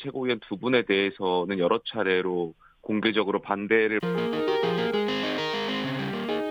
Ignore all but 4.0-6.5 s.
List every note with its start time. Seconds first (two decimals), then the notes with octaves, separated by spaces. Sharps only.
4.03 F3 A#4
4.15 G#4
4.18 A#3
4.33 D#4 A#4
4.47 G4 A#4
4.63 F3 G#4
4.78 A#3 A#4
4.94 G#3 G#4
5.08 C4
5.23 D#4
5.38 A#4
5.54 G#3
5.68 C4
5.84 C#3
5.99 G3
6.13 A#3
6.29 D#4 G#4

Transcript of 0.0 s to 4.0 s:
최고위원 두 분에 대해서는 여러 차례로 공개적으로 반대를